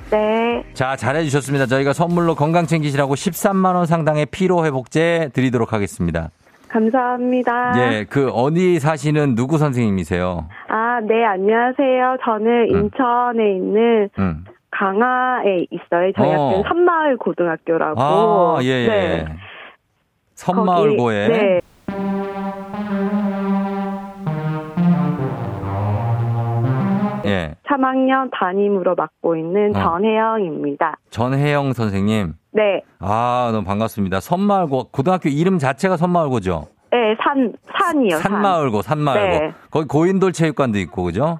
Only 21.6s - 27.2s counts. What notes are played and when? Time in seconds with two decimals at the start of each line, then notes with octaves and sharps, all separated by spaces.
21.88 G3
22.73 G#3
22.90 G3
23.07 G#3
23.24 G3
24.27 D#3
24.77 F3
24.94 D3
25.18 C3
25.28 A#2
25.45 G2
25.62 G2
25.79 G#2
25.96 A#2
26.64 C3
26.81 G3
26.98 G#3